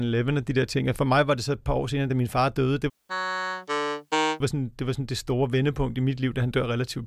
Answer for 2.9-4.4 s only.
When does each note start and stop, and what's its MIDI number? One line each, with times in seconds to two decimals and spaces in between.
3.11 3.57 54
3.68 3.95 50
4.12 4.32 51